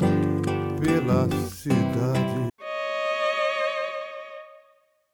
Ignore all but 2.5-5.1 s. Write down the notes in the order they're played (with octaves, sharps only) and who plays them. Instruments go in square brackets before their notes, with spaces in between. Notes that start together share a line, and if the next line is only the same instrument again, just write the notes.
[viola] C#5 D#5